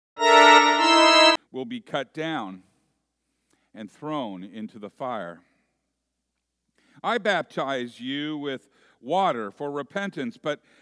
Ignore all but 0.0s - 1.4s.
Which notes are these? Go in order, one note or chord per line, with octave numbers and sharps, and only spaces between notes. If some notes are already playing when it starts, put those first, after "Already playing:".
D4 A4 A#4 E5 A#5 A#6
D#4 E4 C6 E6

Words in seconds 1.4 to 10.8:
will be cut down and thrown into the fire. I baptize you with water for repentance, but